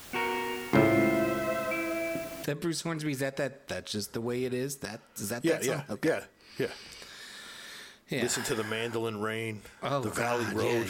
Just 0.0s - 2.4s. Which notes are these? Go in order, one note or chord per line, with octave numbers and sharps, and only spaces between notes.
B3 F#4 A#4
C#2 A2 F4 C5 E5
E4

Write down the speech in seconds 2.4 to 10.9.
That Bruce Hornsby? Is that that? That's just the way it is. That is that. Yeah, that yeah. Okay. yeah, yeah. Yeah. Listen to the Mandolin Rain, Oh, the Valley God, Road.